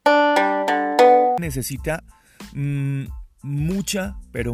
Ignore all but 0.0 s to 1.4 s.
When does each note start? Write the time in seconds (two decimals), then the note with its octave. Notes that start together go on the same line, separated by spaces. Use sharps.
0.06 D4
0.36 G3
0.68 D3
0.99 B3